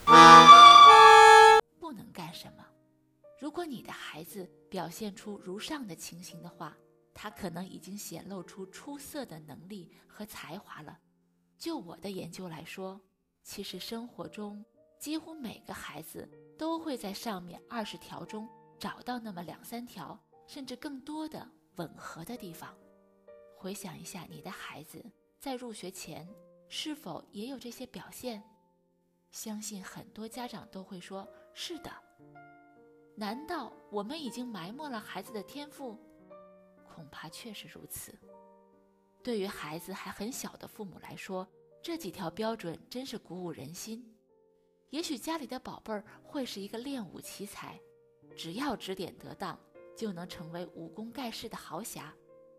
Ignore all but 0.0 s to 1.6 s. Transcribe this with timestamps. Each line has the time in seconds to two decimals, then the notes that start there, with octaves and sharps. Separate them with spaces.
0.10 E3 B3 A#4 D6
0.52 F5
0.87 A4 G#5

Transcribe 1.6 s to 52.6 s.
不能干什么。如果你的孩子表现出如上的情形的话，他可能已经显露出出色的能力和才华了。就我的研究来说，其实生活中几乎每个孩子都会在上面二十条中找到那么两三条，甚至更多的吻合的地方。回想一下，你的孩子在入学前是否也有这些表现？相信很多家长都会说：“是的。”难道我们已经埋没了孩子的天赋？恐怕确实如此。对于孩子还很小的父母来说，这几条标准真是鼓舞人心。也许家里的宝贝儿会是一个练武奇才，只要指点得当，就能成为武功盖世的豪侠。